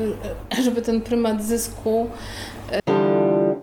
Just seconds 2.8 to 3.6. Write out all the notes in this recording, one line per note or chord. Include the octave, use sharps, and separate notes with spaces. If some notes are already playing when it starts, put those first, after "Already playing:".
F2 D3 E3 F3 G3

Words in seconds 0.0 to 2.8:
e, żeby ten prymat zysku